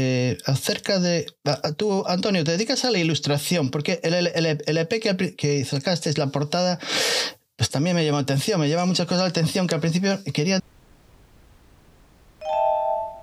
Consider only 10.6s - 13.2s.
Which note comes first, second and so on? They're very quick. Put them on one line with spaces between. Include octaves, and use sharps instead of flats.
D#5 G5 A5 E5